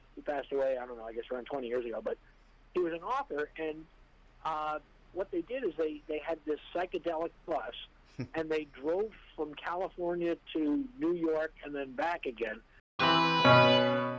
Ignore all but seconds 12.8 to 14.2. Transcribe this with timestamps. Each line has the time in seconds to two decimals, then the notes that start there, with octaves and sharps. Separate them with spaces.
13.00 E3 C4 G4 B4 B5
13.45 B2 C#4